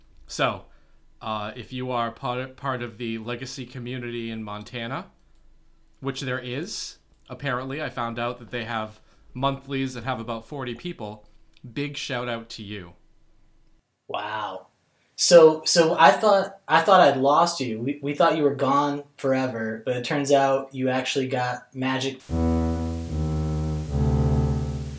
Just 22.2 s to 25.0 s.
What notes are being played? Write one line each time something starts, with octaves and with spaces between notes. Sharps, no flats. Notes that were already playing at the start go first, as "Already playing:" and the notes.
E2 B3
D#2
D2 C3